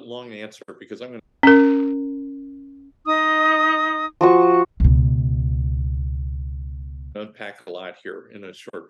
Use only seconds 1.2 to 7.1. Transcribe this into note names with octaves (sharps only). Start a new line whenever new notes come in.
C#4 A#4
D#4 D#5 D#6
F3 F#4 C#6
C#2 B2